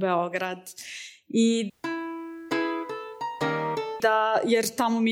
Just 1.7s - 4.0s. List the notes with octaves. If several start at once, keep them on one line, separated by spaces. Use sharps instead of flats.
E4
E4 G#4 B4
A4
A#5
D#3 G3 A#3 C#4 A#4
A4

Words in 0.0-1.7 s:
Beograd i